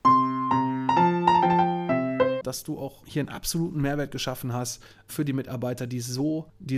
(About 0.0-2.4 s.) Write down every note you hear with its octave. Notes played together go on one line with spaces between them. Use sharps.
C3 C6
C3 A#5
A#5
F3 A5
A#5
A5
F3 G5
A5
G5
C3 E5
C5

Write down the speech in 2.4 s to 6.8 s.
dass du auch hier einen absoluten Mehrwert geschaffen hast für die Mitarbeiter, die so, die